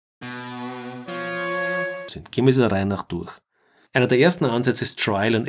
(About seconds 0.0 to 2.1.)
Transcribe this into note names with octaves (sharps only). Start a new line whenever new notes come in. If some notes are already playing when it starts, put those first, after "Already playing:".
B2
F3 C#5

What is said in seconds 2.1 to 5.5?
sind. Gehen wir sie der Reihe nach durch. Einer der ersten Ansätze ist Trial and